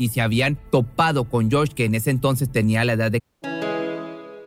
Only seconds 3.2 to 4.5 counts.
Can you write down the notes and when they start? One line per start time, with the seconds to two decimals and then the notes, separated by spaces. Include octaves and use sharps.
3.43 E3 C#4
3.62 G#3